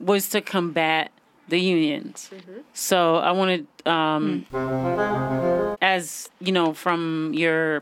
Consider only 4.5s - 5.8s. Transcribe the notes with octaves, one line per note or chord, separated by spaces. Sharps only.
C3
C3
F3
G#3
C3
C3
F3
G#3